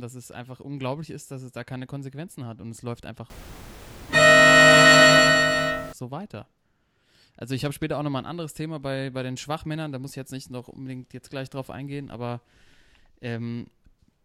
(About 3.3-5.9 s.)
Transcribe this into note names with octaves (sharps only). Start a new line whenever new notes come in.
D#3 C4 D#5 E5 F#6 A#6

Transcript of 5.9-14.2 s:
so weiter. Also ich habe später auch nochmal ein anderes Thema bei, bei den Schwachmännern, da muss ich jetzt nicht noch unbedingt jetzt gleich drauf eingehen, aber ähm,